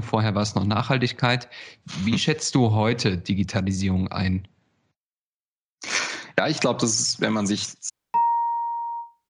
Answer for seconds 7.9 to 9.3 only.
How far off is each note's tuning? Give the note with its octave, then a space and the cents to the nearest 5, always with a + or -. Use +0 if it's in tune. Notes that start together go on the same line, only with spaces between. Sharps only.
A#5 +5